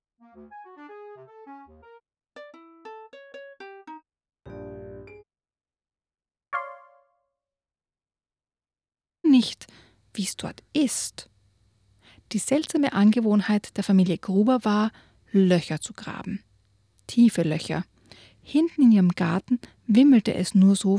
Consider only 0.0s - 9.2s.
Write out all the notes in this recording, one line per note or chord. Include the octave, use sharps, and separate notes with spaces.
A#3
D2
G#5
F#4
D4
G#4
C3
A4
C#4
D#2
A#4
D5
E4
A4
C#5
C#5
G4
D#4
A#1 G2 G4 D5
G#4 D7
C#5 D5 F5 C6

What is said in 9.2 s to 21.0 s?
nicht, wie es dort ist. Die seltsame Angewohnheit der Familie Gruber war, Löcher zu graben. Tiefe Löcher, Hinten in ihrem Garten wimmelte es nur so